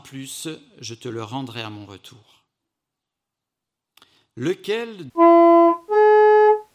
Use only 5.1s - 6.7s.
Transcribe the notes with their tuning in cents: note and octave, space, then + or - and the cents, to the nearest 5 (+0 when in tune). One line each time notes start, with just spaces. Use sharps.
E4 +45
G#4 +40